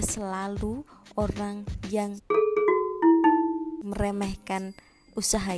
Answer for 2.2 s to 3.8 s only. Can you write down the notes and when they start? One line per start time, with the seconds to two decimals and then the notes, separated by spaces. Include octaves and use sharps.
2.30 G#4
2.34 A4
2.57 G#4
2.68 F#4
3.02 E4
3.24 D#4